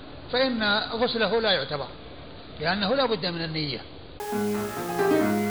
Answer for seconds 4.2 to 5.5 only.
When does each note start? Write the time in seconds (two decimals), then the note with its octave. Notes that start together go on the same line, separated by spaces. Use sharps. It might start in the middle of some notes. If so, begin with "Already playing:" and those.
Already playing: G#4
4.32 G#2
4.55 A#1
4.77 F3
4.89 G#4
4.99 A#1 G4
5.11 D#4
5.21 G#2 F4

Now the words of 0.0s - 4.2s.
فإن غسله لا يعتبر لأنه لا بد من النية.